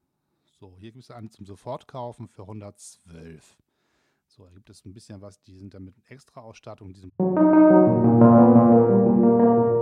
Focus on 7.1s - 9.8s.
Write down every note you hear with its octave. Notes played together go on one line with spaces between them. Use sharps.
F#3
D#4
D#4
F#3
A#2
A#2
A#2
B3
A#2
A#3
G3
A#2
A#3
A#3
A#2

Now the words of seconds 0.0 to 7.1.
So, hier gibt es einen zum Sofortkaufen für 112. So, da gibt es ein bisschen was, die sind dann mit extra Ausstattung, die sind